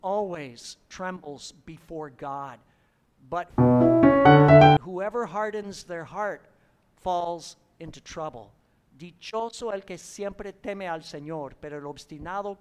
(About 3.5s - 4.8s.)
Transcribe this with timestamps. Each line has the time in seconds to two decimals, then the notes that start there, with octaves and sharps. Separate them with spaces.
3.58 B2
3.80 E4
4.03 C#4
4.25 D3 F#5
4.48 D3 E5
4.61 G5